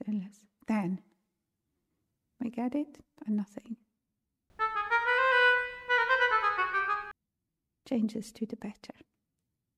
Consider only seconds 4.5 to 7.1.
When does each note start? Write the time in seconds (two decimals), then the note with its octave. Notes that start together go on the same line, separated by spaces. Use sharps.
4.60 A4
4.76 G#4
4.91 A#4
5.06 B4
5.19 C5
5.32 B4
5.89 B4
5.97 A#4
6.09 C5
6.20 B4
6.32 A4
6.43 G#4
6.58 F#4
6.74 G4
6.89 G#4